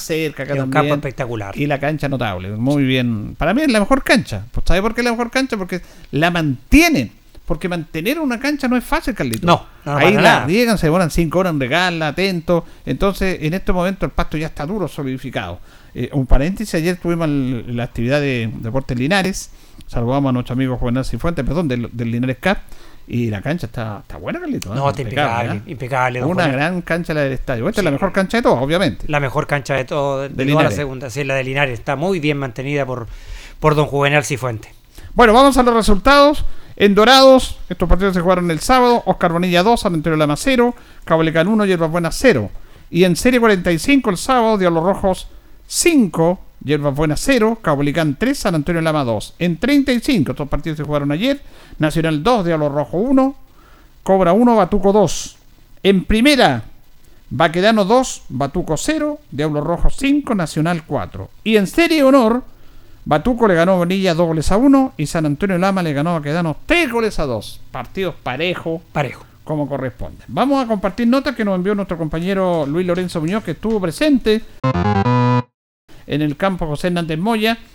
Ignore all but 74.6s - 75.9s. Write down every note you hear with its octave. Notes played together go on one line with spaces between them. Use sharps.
C3
F2
G#2
G2
B2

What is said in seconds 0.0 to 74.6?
cerca acá Es un también. campo espectacular. Y la cancha notable, muy bien. Para mí es la mejor cancha. Pues, ¿Sabe por qué es la mejor cancha? Porque la mantienen. Porque mantener una cancha no es fácil, Carlito. No, no, Ahí la riegan, se demoran cinco horas en regarla, atento. Entonces, en este momento el pasto ya está duro, solidificado. Eh, un paréntesis, ayer tuvimos el- la actividad de Deportes Linares. Saludamos a nuestro amigo Juvenal Cifuentes, perdón, del, del Linares Cup. Y la cancha está, está buena, Carlito. ¿eh? No, está impecable, ¿eh? impecable, don Una Juan. gran cancha la del estadio. Esta es la mejor cancha de todas, obviamente. La mejor cancha de todo, de, De toda la segunda, sí, la de Linares. Está muy bien mantenida por, por don Juvenal Cifuente. Bueno, vamos a los resultados. En Dorados, estos partidos se jugaron el sábado. Oscar Bonilla 2, San Antonio Lama 0. Cablecan 1, Hierbas Buenas 0. Y en Serie 45 el sábado, Diablos Rojos 5, Hierbas Buenas 0. Cablecan 3, San Antonio Lama 2. En 35, estos partidos se jugaron ayer. Nacional 2, Diablos Rojo 1. Cobra 1, Batuco 2. En primera, Baquedano 2, Batuco 0, Diablos Rojos 5, Nacional 4. Y en Serie Honor, Batuco le ganó a Bonilla 2 goles a 1 y San Antonio Lama le ganó a Baquedano 3 goles a 2. Partidos parejo. Parejo. Como corresponde. Vamos a compartir notas que nos envió nuestro compañero Luis Lorenzo Muñoz, que estuvo presente